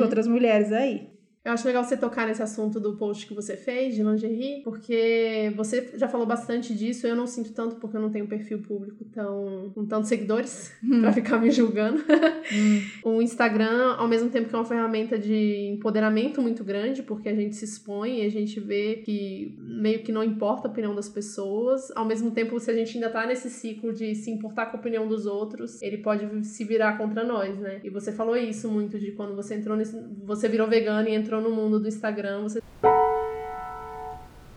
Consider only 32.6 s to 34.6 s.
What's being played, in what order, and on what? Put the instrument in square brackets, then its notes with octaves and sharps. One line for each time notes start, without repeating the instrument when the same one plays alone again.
[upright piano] A4 F#5 A#5 B5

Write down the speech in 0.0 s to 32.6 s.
uhum. outras mulheres aí. Eu acho legal você tocar nesse assunto do post que você fez de lingerie, porque você já falou bastante disso. Eu não sinto tanto porque eu não tenho perfil público tão com tantos seguidores hum. para ficar me julgando. Hum. o Instagram, ao mesmo tempo que é uma ferramenta de empoderamento muito grande, porque a gente se expõe e a gente vê que meio que não importa a opinião das pessoas. Ao mesmo tempo, se a gente ainda tá nesse ciclo de se importar com a opinião dos outros, ele pode se virar contra nós, né? E você falou isso muito de quando você entrou nesse, você virou vegano e entrou entrou no mundo do Instagram, você